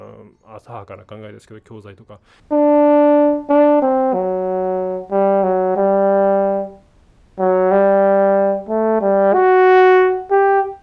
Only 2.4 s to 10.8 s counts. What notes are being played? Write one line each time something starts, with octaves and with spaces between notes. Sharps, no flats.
D4
D4
C4
F#3
G3
F#3
G3
F#3
G3
A3
G3
F#4
G4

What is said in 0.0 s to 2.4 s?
あ、浅はかな考えですけど教材とか、